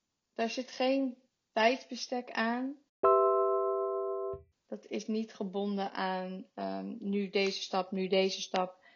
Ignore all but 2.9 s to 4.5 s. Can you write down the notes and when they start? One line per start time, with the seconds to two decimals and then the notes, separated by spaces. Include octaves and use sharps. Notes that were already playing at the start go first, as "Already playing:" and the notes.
3.03 G4 B4 E5 C6 E6